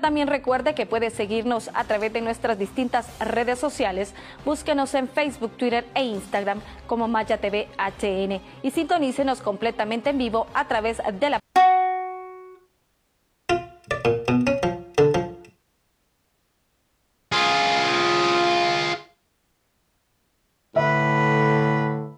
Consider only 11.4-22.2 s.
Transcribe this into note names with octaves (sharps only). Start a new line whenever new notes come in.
F#4
F4
D5
A#2
B2
C#4
F3
D3
F3
F4 G#4
A2 D3 B4 E5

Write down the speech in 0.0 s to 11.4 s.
también recuerde que puede seguirnos a través de nuestras distintas redes sociales. Búsquenos en Facebook, Twitter e Instagram como Maya TV HN y sintonícenos completamente en vivo a través de la